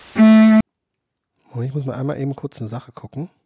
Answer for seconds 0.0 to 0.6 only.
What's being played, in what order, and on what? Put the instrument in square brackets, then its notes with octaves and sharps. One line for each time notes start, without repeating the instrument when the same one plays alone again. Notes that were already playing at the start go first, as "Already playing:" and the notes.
[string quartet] A3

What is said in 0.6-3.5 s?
ich muss mal einmal eben kurz eine Sache gucken.